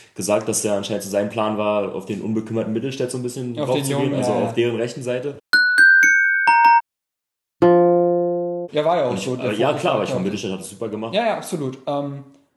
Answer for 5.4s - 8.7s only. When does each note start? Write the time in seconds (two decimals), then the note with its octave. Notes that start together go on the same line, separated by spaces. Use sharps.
5.53 F#6
5.78 G6
6.03 C#7
6.47 A#5
6.65 A#5
7.62 F3